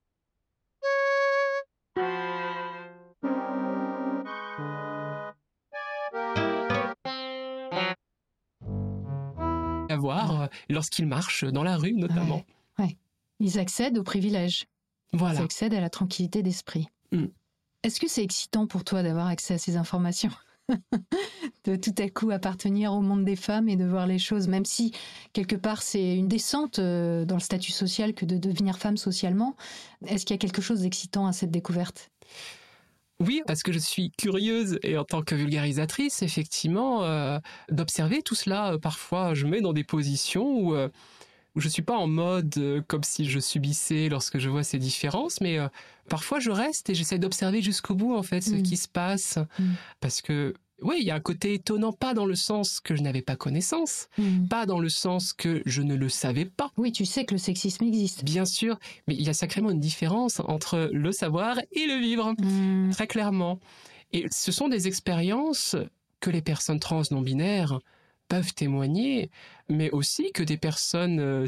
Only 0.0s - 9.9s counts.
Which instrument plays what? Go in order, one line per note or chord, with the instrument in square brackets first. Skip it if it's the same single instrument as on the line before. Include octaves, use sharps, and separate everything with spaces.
[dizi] C#5
[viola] F3 C5 [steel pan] F#4 [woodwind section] B5
[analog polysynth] G3 C4 C#4 [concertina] D#4 G4 A#4
[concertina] G#3 B4 D#5 [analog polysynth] C#6 G6
[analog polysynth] D3
[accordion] D5 G#5
A#3 G4 A#4
[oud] E4 D#5
B3 C#5
[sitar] C4
F3 F#3
[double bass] G1
C#3
E2 E4